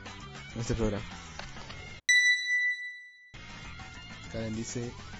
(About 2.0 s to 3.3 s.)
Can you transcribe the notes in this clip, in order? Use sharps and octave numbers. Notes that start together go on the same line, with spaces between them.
B6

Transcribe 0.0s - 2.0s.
En este programa.